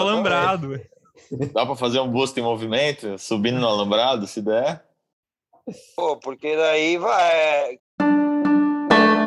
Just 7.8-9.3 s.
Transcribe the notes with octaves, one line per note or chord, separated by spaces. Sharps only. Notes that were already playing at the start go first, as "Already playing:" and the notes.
D4
D4
A3 D4